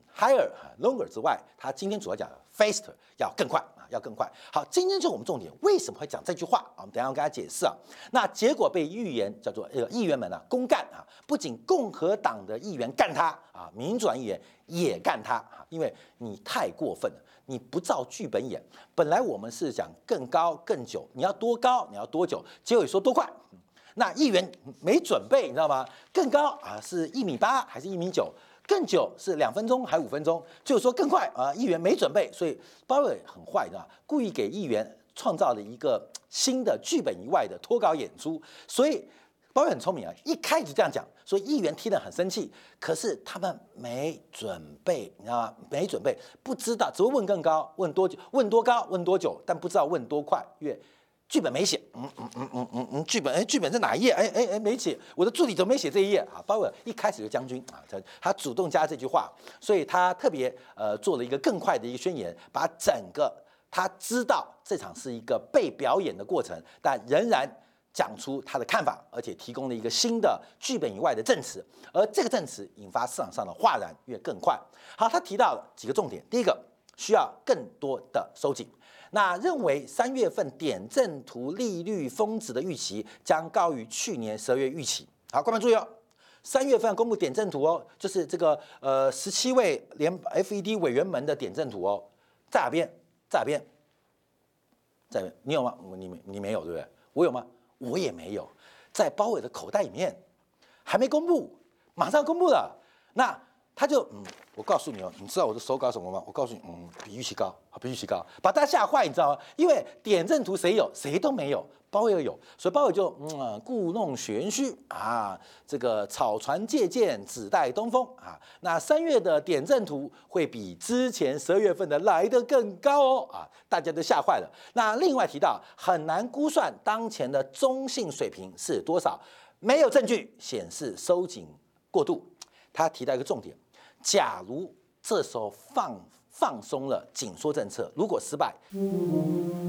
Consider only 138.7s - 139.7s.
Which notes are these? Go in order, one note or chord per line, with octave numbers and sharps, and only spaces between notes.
G3
F3
D#3
F3
F3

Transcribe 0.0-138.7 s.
higher longer 之外，他今天主要讲 faster 要更快啊。要更快。好，今天就我们重点，为什么会讲这句话啊？我们等下要跟大家解释啊。那结果被预言叫做呃议员们呢公干啊，不仅共和党的议员干他啊，民主党议员也干他啊，因为你太过分了，你不照剧本演。本来我们是讲更高更久，你要多高，你要多久，结果说多快。那议员没准备，你知道吗？更高啊，是一米八还是一米九？更久是两分钟还五分钟，就是说更快啊！议员没准备，所以鲍威尔很坏的，故意给议员创造了一个新的剧本以外的脱稿演出。所以鲍威尔很聪明啊，一开始这样讲，所以议员听得很生气。可是他们没准备，你知道吗？没准备，不知道只会问更高，问多久，问多高，问多久，但不知道问多快，因为。剧本没写，嗯嗯嗯嗯嗯嗯，剧本哎，剧本在哪一页？哎哎哎，没写，我的助理怎么没写这一页啊？鲍威尔一开始就将军啊，他他主动加这句话，所以他特别呃做了一个更快的一个宣言，把整个他知道这场是一个被表演的过程，但仍然讲出他的看法，而且提供了一个新的剧本以外的证词，而这个证词引发市场上的哗然，越更快。好，他提到了几个重点，第一个需要更多的收紧。那认为三月份点阵图利率峰值的预期将高于去年十二月预期。好，观众注意哦，三月份公布点阵图哦，就是这个呃十七位联 FED 委员们的点阵图哦，在哪边？在哪边？在你有吗？你没你没有对不对？我有吗？我也没有，在包伟的口袋里面，还没公布，马上公布了。那。他就嗯，我告诉你哦，你知道我的手稿什么吗？我告诉你，嗯，比预期高，比预期高，把大家吓坏，你知道吗？因为点阵图谁有，谁都没有，鲍威尔有，所以鲍威尔就嗯，故弄玄虚啊，这个草船借箭，只待东风啊。那三月的点阵图会比之前十二月份的来得更高哦啊，大家都吓坏了。那另外提到很难估算当前的中性水平是多少。没有证据显示收紧过度。他提到一个重点：假如这时候放放松了紧缩政策，如果失败，